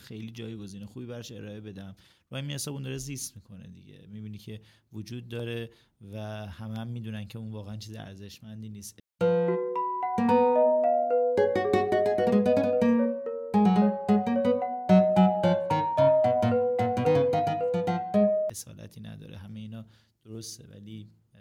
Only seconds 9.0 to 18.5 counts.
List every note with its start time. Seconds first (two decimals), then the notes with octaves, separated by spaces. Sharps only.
9.21 F3 B4
9.48 F#4
9.76 B5
10.03 F#5
10.18 A#3
10.29 B3 A#5
10.56 D#5
10.84 F5
11.10 B4
11.37 G#4 C#5
11.55 F#4
11.65 G#4
11.73 F#4
11.92 F#4 D#5
12.06 G#4
12.18 F#4 B4
12.27 A#3
12.32 G#3
12.46 B3 D#5
12.57 C#4
12.63 B3
12.73 B4
12.81 A#3
12.99 C#5
13.26 A#4
13.54 G#3 G#5
13.65 F#3
13.76 G#3
13.82 C#5
14.08 G#3 F#5
14.26 A#3
14.36 C#5
14.45 B3
14.62 F#5
14.89 F#3 D#5
15.16 F#3 G#5
15.43 F3 C#5
15.70 D#3 A#5
15.97 C#3 D#5
16.24 B2 F#5
16.42 A#2
16.51 B4
16.79 A#2 F#5
16.97 B2
17.05 D#3 B4
17.15 C#3
17.33 D#3 F5
17.47 D#3
17.61 B4
17.74 F3
17.87 F3 F#5
18.14 G#3 D#5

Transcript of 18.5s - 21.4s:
اصالتی نداره. همه اینا درسته ولی